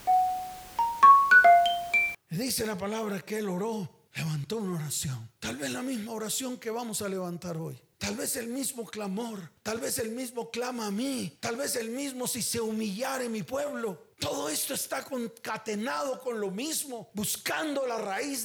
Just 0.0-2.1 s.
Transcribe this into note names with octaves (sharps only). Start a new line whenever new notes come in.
F#5
A#5
C#6
F#6
F5
G7
D7